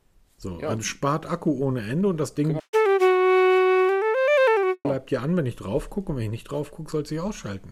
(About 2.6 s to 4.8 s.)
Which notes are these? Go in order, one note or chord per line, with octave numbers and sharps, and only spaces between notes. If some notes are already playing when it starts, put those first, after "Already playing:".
A4
G4
F#4
G4
A4
C5
D5
C5
A4
G4
F#4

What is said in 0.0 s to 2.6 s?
So, ja. also spart Akku ohne Ende und das Ding genau.